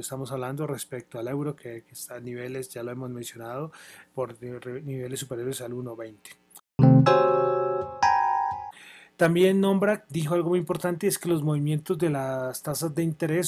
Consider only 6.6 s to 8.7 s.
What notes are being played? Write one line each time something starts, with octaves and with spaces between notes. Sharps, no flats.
C3 D#3 A3 C4
F#4 G4 C5 C#5 G#5 E6
G5 G#5 A#5 B5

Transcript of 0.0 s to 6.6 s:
Estamos hablando respecto al euro, que, está a niveles, ya lo hemos mencionado, por niveles superiores al 1.20.